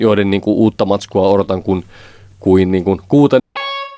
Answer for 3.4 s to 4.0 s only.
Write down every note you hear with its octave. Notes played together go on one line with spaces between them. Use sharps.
C#5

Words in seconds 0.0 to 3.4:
joiden niin kuin uutta matskua odotan kuin, kuin, niin kuin kuuta